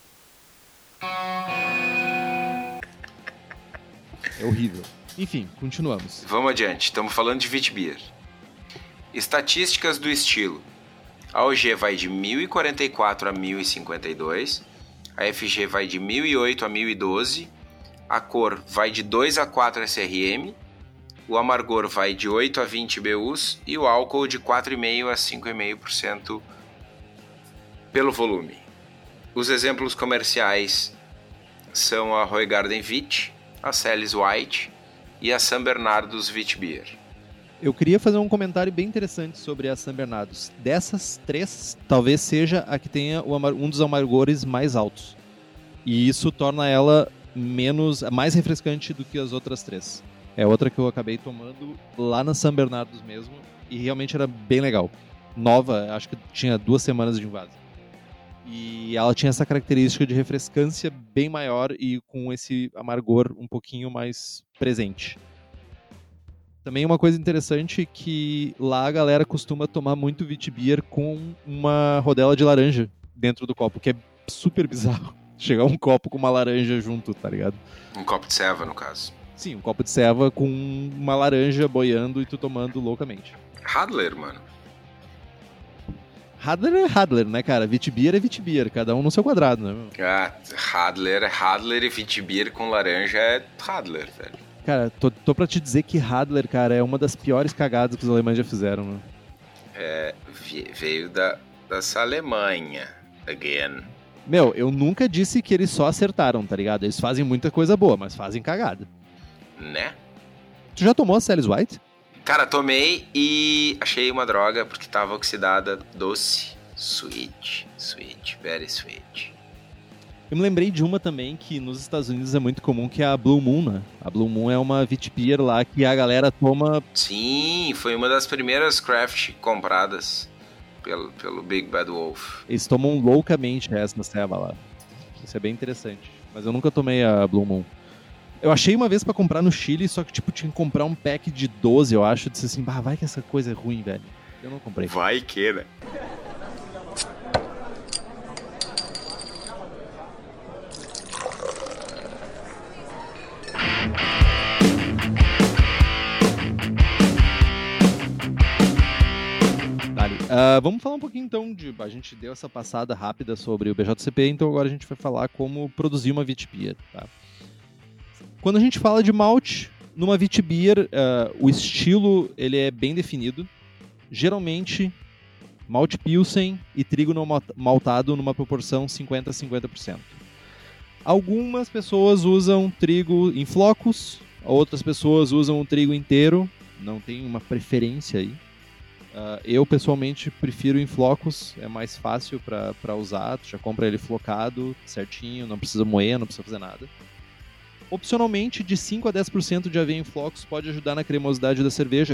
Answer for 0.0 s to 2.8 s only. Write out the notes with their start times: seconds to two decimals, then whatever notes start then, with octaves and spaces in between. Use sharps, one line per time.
1.03 F#3 C#6
1.48 F3 B3 D#7